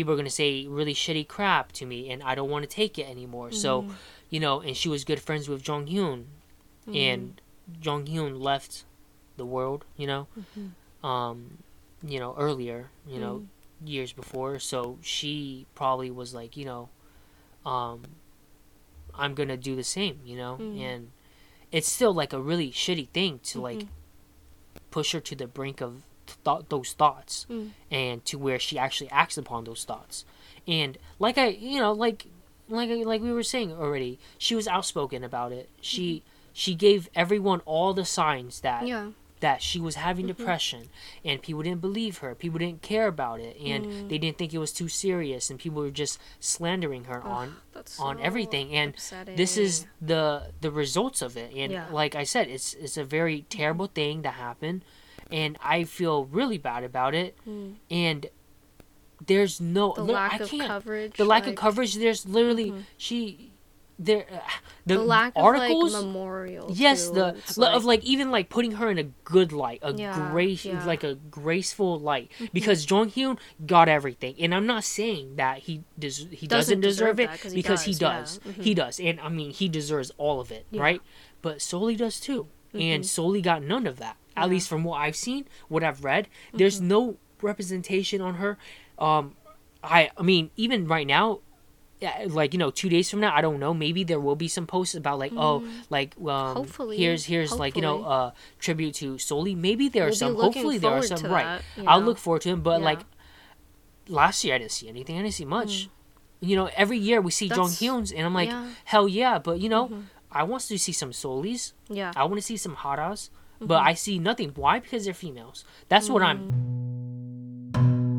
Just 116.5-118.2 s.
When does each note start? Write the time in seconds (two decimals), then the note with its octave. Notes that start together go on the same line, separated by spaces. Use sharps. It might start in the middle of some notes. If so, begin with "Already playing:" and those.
Already playing: B2
117.74 B2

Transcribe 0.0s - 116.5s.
people are gonna say really shitty crap to me and I don't want to take it anymore. So, Mm-hmm. you know, and she was good friends with Jong Hyun, and Jong Hyun left the world. You know, Mm-hmm. Um, you know earlier. You know, Mm. years before. So she probably was like, you know, um, I'm gonna do the same. You know, Mm. and it's still like a really shitty thing to like Mhm. push her to the brink of th- those thoughts Mm. and to where she actually acts upon those thoughts and like i you know like like like we were saying already she was outspoken about it she she gave everyone all the signs that Mm-hmm. Yeah. That she was having Mm-hmm. depression and people didn't believe her people didn't care about it and Mm. they didn't think it was too serious and people were just slandering her on That's on everything and upsetting. this is the the results of it and Yeah. like i said it's it's a very terrible thing that happened and i feel really bad about it Mm. and there's no the li- lack I of can't, coverage. the lack of coverage there's literally Mhm. she there uh, the, The lack articles of like memorials. yes too. the It's li- of like even like putting her in a good light a Yeah, grace yeah. Mm-hmm. like a graceful light because Jong Hyun got everything and I'm not saying that he des- he doesn't, Doesn't deserve, deserve it that 'cause he because he does, does yeah. Mhm. he does and I mean he deserves all of it right but Sulli does too and Mhm. Sulli got none of that at least from what I've seen what I've read there's Mm-hmm. no representation on her um I I mean even right now like you know two days from now i don't know maybe there will be some posts about like oh like um Mm. Hopefully, here's here's like you know hopefully. uh tribute to Sulli maybe there are We'll be some hopefully there are some right i'll look forward to him but Yeah. like last year i didn't see anything i didn't see much you know every year we see jong That's- hyun's and i'm like yeah. hell yeah but you know i want to see some Sullis Yeah. I want to see some haras, Mm-hmm. but I see nothing. Why? Because they're females. That's what I'm.